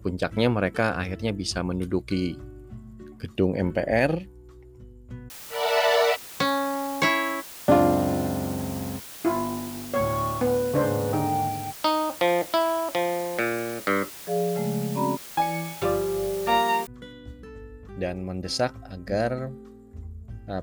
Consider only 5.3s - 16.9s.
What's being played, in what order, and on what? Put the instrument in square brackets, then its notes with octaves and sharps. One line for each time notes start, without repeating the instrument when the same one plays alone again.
[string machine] A#4 D5 E5 F#5 A5 B5
[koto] C#4
E4 C#5
[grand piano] C#2 F#2 C4 [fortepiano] D4 F4
[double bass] G1 [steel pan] E4 F4
[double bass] D2 A2 [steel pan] C#5 [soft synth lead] C#6
[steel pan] B3 [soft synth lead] B4
[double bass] D#2 G#2 [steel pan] C#3 D4 C5 [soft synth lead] B4
[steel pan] D3 D#4 [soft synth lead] G5
[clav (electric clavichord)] D#4
F3
E4
F3
A#2
G2
[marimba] F3 G#4 D5 F5
C#3 G#3 A3
C4 C#4 F#4 D5 A#5 B5
[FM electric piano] E3 D5 C#7 [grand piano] G#5
[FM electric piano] G1 F4 D5 [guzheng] F3 G3
[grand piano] A#3 [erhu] A#5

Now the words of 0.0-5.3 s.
puncaknya mereka akhirnya bisa menduduki gedung MPR